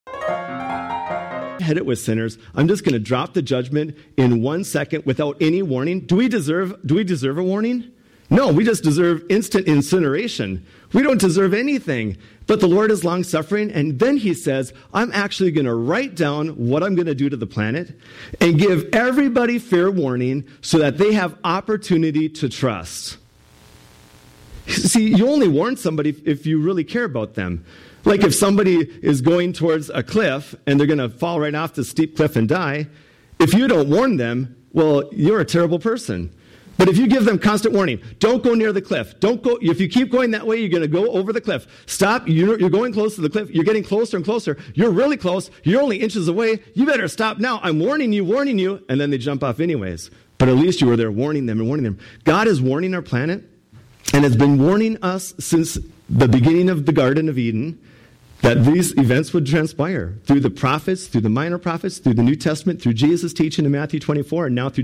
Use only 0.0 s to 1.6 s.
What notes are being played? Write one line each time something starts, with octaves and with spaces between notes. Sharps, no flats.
C5
C#5
D#5
F3 C#5 F5
C3
G5
F2 F5 G#5
F2 G5 A#5
D#5
F3 C#5 F5
C3 C5 D#5
C#5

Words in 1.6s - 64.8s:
had it with sinners. I'm just going to drop the judgment in one second without any warning. Do we deserve, do we deserve a warning? No, we just deserve instant incineration. We don't deserve anything. But the Lord is long suffering, and then He says, I'm actually going to write down what I'm going to do to the planet and give everybody fair warning so that they have opportunity to trust. See, you only warn somebody if you really care about them. Like if somebody is going towards a cliff and they're going to fall right off the steep cliff and die, if you don't warn them, well, you're a terrible person. But if you give them constant warning, don't go near the cliff. Don't go, if you keep going that way, you're going to go over the cliff. Stop. You're, you're going close to the cliff. You're getting closer and closer. You're really close. You're only inches away. You better stop now. I'm warning you, warning you. And then they jump off anyways. But at least you were there warning them and warning them. God is warning our planet and has been warning us since the beginning of the Garden of Eden that these events would transpire through the prophets, through the minor prophets, through the New Testament, through Jesus' teaching in Matthew 24, and now through